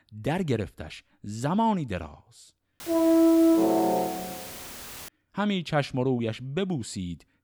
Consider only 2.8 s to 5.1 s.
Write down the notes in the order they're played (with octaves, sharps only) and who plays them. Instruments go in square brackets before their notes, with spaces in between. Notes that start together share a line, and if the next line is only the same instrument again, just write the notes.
[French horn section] E4
C3 F#3 A3